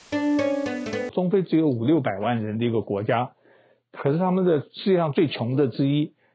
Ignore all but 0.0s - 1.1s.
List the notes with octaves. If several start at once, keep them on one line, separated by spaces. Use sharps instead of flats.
D4
C#4
B3
A3
B3